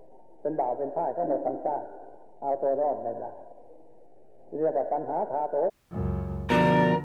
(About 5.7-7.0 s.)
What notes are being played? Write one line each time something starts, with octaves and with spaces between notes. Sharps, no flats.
C#2 F#2
B2 D3 F3 A#4 D5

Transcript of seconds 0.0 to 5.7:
เป็นบ่าวเป็นพ่ายก็หมดทั้งชาติเอาตัวรอดไม่ได้เรียกว่าปัญหาทาโต